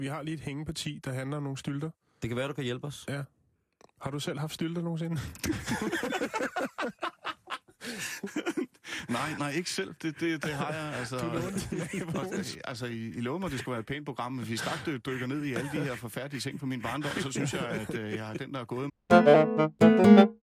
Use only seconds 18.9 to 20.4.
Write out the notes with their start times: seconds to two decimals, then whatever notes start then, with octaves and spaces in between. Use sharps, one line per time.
19.11 F3 A3 B3
19.26 D3
19.35 D#3
19.58 D#3
19.81 E3 A3 B3
19.98 F#3
20.04 G#3 A#3
20.16 G3